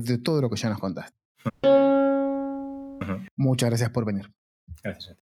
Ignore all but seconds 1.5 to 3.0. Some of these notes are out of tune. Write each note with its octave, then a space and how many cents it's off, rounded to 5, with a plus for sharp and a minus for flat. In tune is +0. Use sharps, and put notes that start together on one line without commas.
C#4 -15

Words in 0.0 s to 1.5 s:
de todo lo que ya nos contaste.